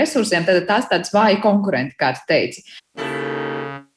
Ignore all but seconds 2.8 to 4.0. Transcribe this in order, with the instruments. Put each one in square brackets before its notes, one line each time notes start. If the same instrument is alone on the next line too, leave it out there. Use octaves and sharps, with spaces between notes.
[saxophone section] D#2 [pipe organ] C#3 [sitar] E4 A4